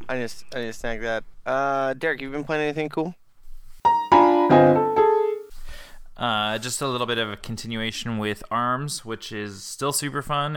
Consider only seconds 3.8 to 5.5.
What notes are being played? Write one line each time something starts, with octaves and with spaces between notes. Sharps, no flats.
A#5
D4 F4 G#5 A#5 B5
G1 C4 F4 D#5 G#5
A4
G#4 A4